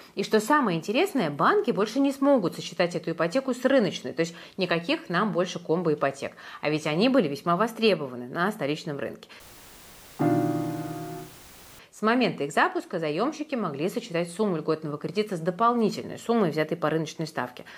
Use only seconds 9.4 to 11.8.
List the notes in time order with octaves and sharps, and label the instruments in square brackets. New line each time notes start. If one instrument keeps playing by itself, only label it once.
[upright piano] B2 D#3 E3 D4 F4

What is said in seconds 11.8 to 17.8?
С момента их запуска заемщики могли сочетать сумму льготного кредита с дополнительной суммой, взятой по рыночной ставке.